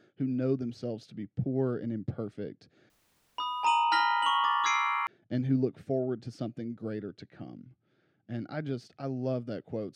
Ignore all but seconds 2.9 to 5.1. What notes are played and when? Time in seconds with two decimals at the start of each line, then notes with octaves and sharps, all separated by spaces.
3.38 B5 D#6
3.63 G#5 A#5 D#6 D#7 F#7
3.91 G#5 B5 F6 A#6 B6 G7
4.22 C#6 F7 F#7
4.44 D6 A6
4.64 D6 E6 G#6 C7 D7 D#7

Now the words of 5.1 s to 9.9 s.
and who look forward to something greater to come." And I just I love that quote.